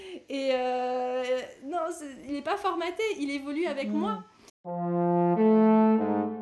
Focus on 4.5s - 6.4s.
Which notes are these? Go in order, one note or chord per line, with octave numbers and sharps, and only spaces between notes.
F3
A3
G#2